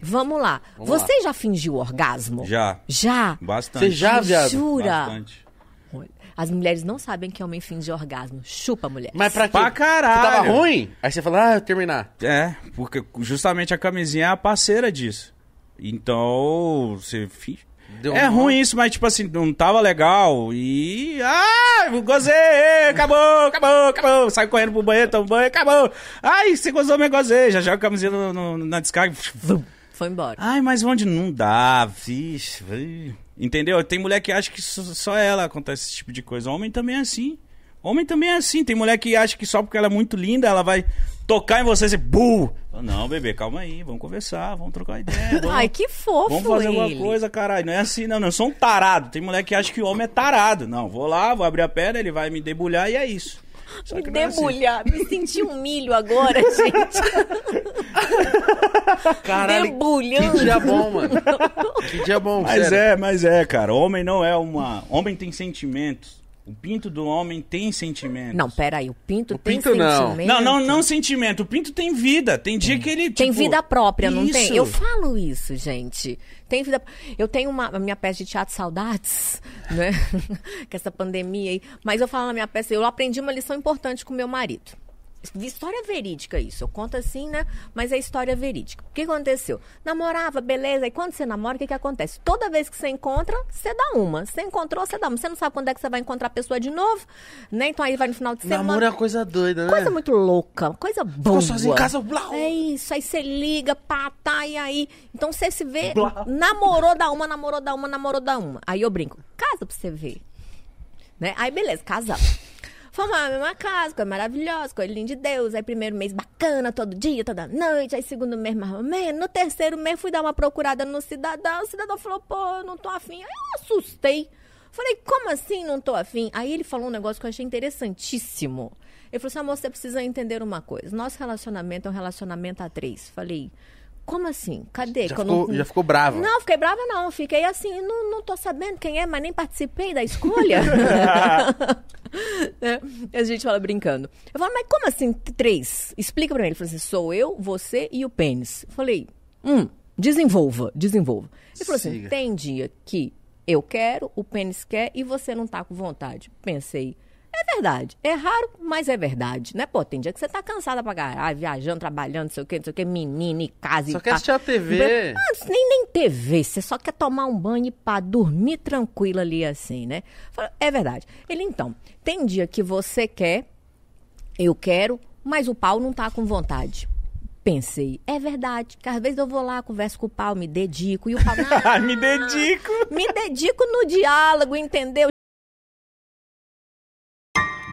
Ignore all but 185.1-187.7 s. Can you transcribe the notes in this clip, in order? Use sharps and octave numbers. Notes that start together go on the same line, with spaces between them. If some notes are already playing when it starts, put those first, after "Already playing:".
C6 D6 A6 A#6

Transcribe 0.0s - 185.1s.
Vamos lá. Vamos Você já fingiu orgasmo? Já. Já? Bastante. Você já, viado? Jura? Bastante. As mulheres não sabem que homem finge orgasmo. Chupa, mulher. Mas pra quê? Pra caralho. Você tava ruim? Aí você fala, ah, eu terminar. É, porque justamente a camisinha é a parceira disso. Então, você. fi- Deu é ruim isso, mas tipo assim, não tava legal. E. Ah, gozei! Acabou, acabou, acabou. Sai correndo pro banheiro, toma banho, acabou. Ai, você gozou, mas gozei. Já joga a camisinha no- no- na descarga. Foi embora. Ai, mas onde não dá, vixe. Entendeu? Tem mulher que acha que só, só ela acontece esse tipo de coisa. Homem também é assim. Homem também é assim. Tem mulher que acha que só porque ela é muito linda, ela vai tocar em você e dizer, buh! Não, bebê, calma aí, vamos conversar, vamos trocar ideia. Vamos, Ai, que fofo vamos fazer ele. alguma coisa, caralho. Não é assim, não, não. Eu sou um tarado. Tem mulher que acha que o homem é tarado. Não, vou lá, vou abrir a perna, ele vai me debulhar e é isso. Só Me é assim. debulhar. Me senti um milho agora, gente. Caralho, Debulhando. que dia bom, mano. Que dia bom, Mas sério. é, mas é, cara. Homem não é uma. Homem tem sentimentos. O pinto do homem tem sentimento. Não, peraí, o pinto O tem pinto não. sentimento. Não, não, não sentimento. O pinto tem vida. Tem dia que ele. Tem tipo, vida própria, não tem? isso. Eu falo isso, gente. Tem vida. Eu tenho uma a minha peça de teatro Saudades, né? com essa pandemia aí. Mas eu falo na minha peça, eu aprendi uma lição importante com meu marido. História verídica isso. Eu conto assim, né? Mas é história verídica. O que aconteceu? Namorava, beleza. E quando você namora, o que, que acontece? Toda vez que você encontra, você dá uma. Você encontrou, você dá uma. Você não sabe quando é que você vai encontrar a pessoa de novo, né? Então aí vai no final de semana. Namoro é uma coisa doida, né? Coisa muito louca, coisa boa. sozinho em casa, blau. É isso, aí você liga, pá, tá, e aí. Então você se vê, Blau. namorou da uma, namorou da uma, namorou da uma. Aí eu brinco, casa pra você ver. Né? Aí beleza, casamos. Fomos na mesma casa, coisa maravilhosa, coisa linda de Deus. Aí primeiro mês bacana, todo dia, toda noite. Aí segundo mês mais ou menos. No terceiro mês fui dar uma procurada no cidadão. O cidadão falou, pô, não tô afim. Aí eu assustei. Falei, como assim não tô afim? Aí ele falou um negócio que eu achei interessantíssimo. Ele falou assim, amor, você precisa entender uma coisa. Nosso relacionamento é um relacionamento a três. Falei, como assim? Cadê? Já ficou- já ficou brava? Não, fiquei brava não. Fiquei assim, não, não tô sabendo quem é, mas nem participei da escolha. Né? A gente fala brincando. Eu falo, mas como assim três? Explica pra mim. Ele falou assim, sou eu, você e o pênis. Eu falei, hum, desenvolva, desenvolva. Ele falou assim, Siga. tem dia que eu quero, o pênis quer e você não tá com vontade. Pensei, é verdade. É raro, mas é verdade, né? Pô, tem dia que você tá cansada pra caralho, viajando, trabalhando, não sei o que, não sei o que, menina e casa Só e quer pá. assistir a TV. Ah, nem, nem TV, você só quer tomar um banho e pá, dormir tranquilo ali assim, né? É verdade. Ele, então, tem dia que você quer, eu quero, mas o pau não tá com vontade. Pensei, é verdade, que às vezes eu vou lá, converso com o pau, me dedico, e o pau... Ah, me dedico. Me dedico no diálogo, entendeu?